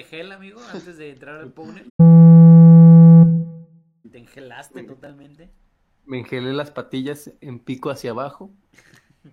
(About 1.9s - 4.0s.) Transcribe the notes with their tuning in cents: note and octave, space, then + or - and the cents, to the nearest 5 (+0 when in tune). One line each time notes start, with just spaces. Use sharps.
E3 +10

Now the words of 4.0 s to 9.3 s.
¿Te engelaste totalmente? Me engelé las patillas en pico hacia abajo.